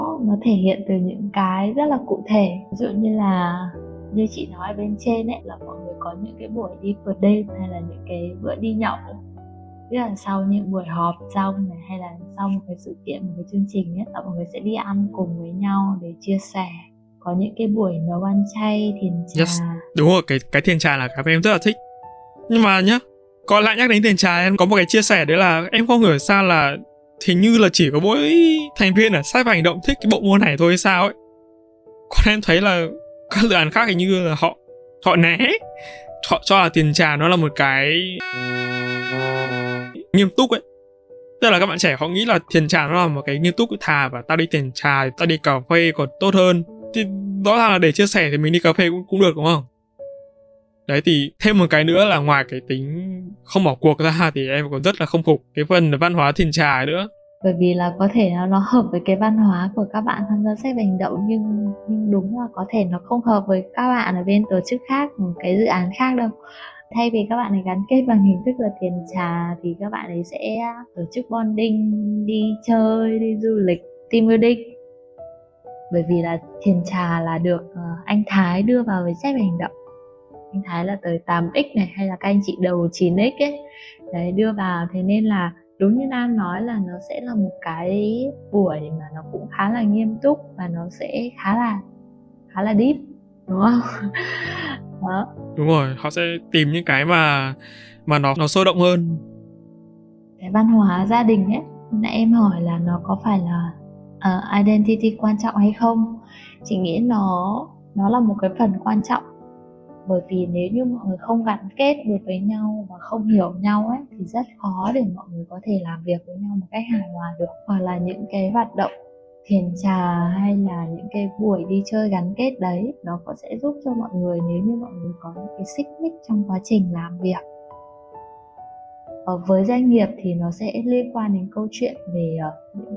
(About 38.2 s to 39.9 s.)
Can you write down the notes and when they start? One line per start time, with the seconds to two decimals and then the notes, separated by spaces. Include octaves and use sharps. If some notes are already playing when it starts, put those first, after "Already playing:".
Already playing: F#4
38.33 B2
39.09 C3
39.47 B2